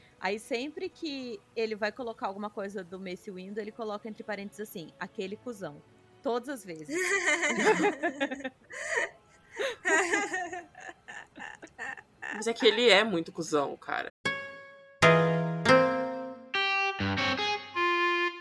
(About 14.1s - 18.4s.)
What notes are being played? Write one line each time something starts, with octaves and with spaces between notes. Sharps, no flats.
C#5
E3 F4 G#4 A#4 D#5
A#3 C4
G4
G2
C4 C#5
G#4
F4